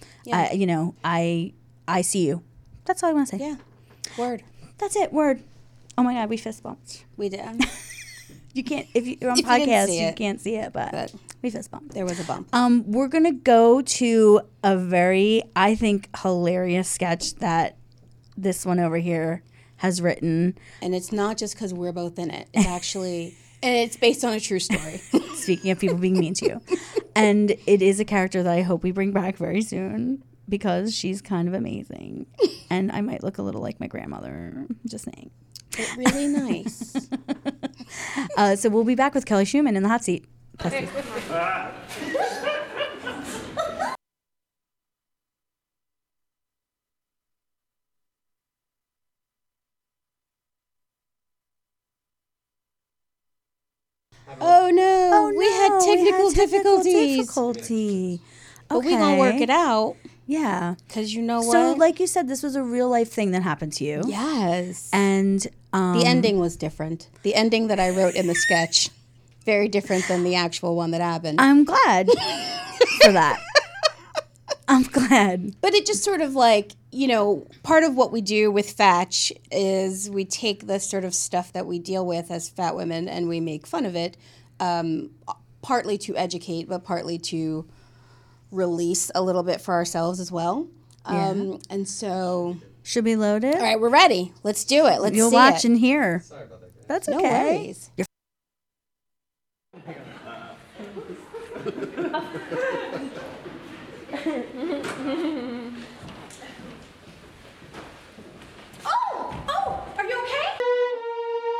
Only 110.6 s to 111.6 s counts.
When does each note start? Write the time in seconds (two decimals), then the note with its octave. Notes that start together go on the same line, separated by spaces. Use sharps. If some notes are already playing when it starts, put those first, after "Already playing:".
Already playing: B4
110.98 A#4